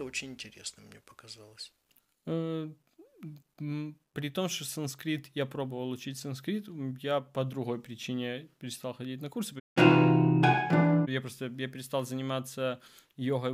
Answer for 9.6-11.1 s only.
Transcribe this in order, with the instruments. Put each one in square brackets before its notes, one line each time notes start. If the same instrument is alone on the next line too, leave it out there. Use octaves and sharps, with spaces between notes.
[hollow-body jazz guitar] C3 E3 D#4 F4 F#4
F#5 G#5
E3 D4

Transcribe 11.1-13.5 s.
Я просто я перестал заниматься йогой